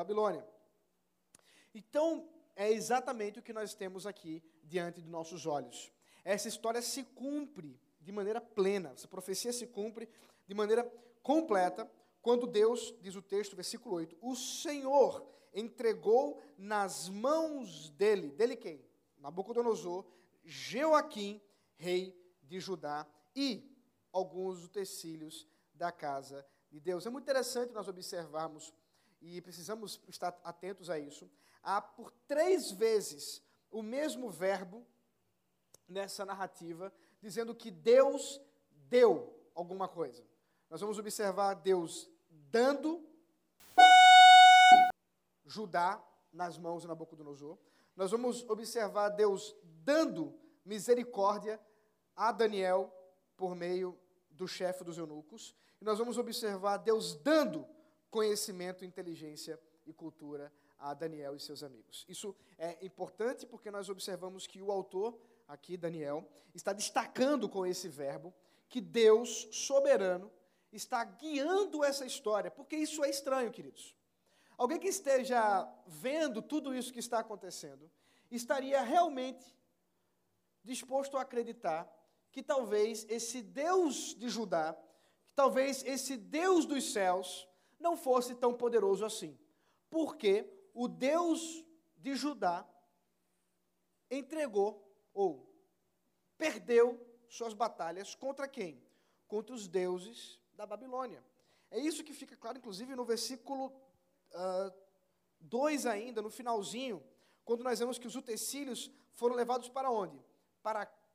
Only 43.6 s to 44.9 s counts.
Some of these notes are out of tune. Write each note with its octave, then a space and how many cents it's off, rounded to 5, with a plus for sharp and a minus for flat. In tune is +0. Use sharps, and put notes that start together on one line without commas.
F#5 -5